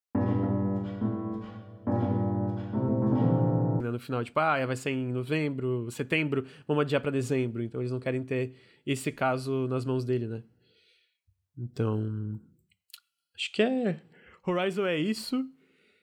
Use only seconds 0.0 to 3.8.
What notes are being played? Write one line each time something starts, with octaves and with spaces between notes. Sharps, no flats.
G2 A#2
G2
G2
A2
G2 A#2
G2 A#2
A2 C3
A2 C3
A2 C3
A#2 D3
F3
C3 E3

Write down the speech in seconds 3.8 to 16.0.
né, no final, tipo, ah, vai ser em novembro, setembro, vamos adiar para dezembro, então eles não querem ter esse caso nas mãos dele, né. Então, acho que é, Horizon é isso,